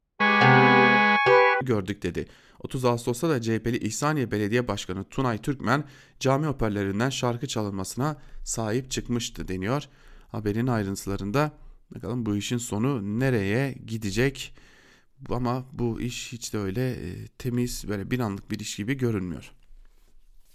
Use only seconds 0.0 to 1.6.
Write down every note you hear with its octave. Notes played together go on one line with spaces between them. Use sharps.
G#3 G4 B4 G#5 C#6
C3 B3
G4 B4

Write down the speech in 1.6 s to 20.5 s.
gördük dedi. 30 Ağustos'ta da CHP'li İhsaniye Belediye Başkanı Tunay Türkmen cami hoparlörlerinden şarkı çalınmasına sahip çıkmıştı deniyor. Haberin ayrıntılarında bakalım bu işin sonu nereye gidecek? Ama bu iş hiç de öyle e, temiz böyle bir anlık bir iş gibi görünmüyor.